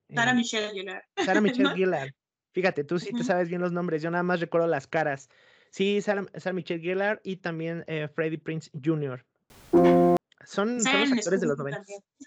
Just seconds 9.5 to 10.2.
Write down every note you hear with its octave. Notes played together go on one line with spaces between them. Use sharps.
F3 C4 F4